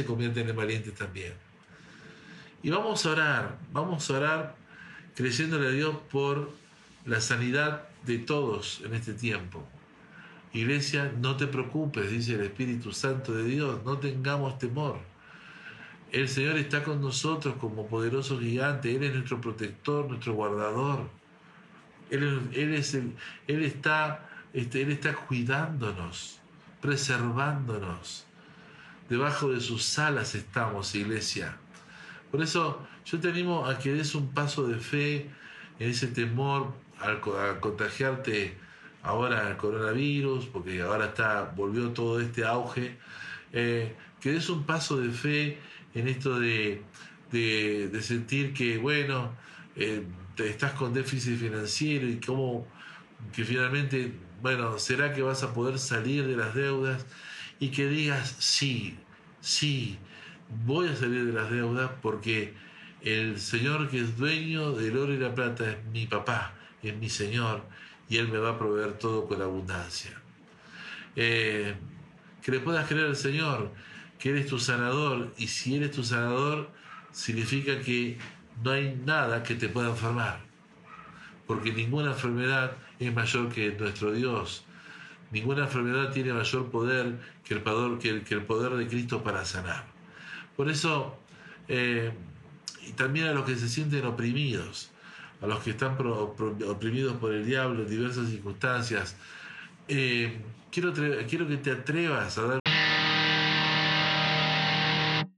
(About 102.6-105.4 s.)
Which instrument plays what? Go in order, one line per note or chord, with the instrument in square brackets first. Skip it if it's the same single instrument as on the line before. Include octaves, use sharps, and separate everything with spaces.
[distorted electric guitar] D#3 G3